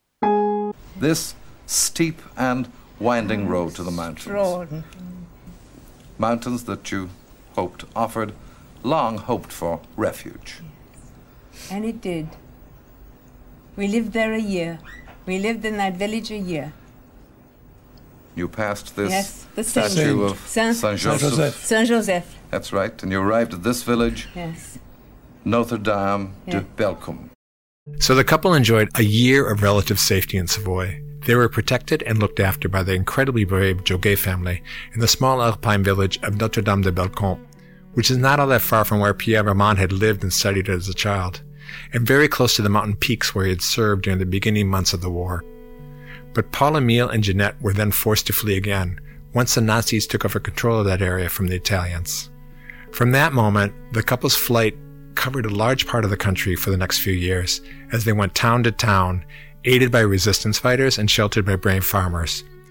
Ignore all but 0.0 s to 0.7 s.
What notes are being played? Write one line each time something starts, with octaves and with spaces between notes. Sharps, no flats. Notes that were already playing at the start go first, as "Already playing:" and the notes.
G#3 G#4 G#5